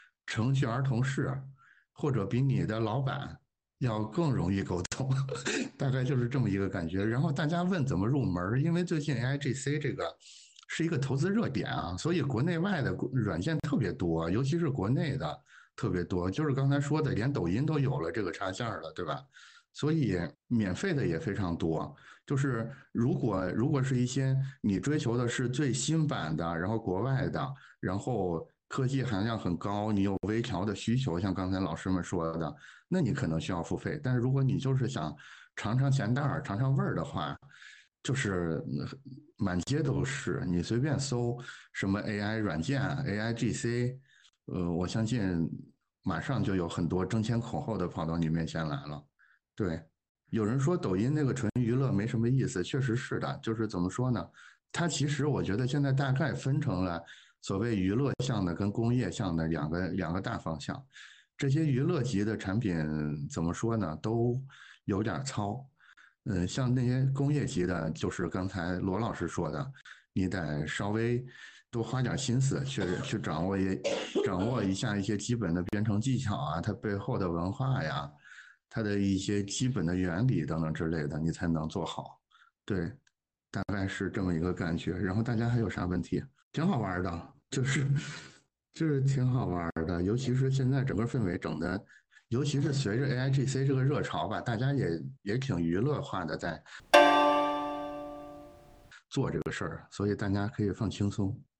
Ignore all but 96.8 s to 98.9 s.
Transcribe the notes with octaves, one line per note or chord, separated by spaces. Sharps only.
D3 F4 G4 D5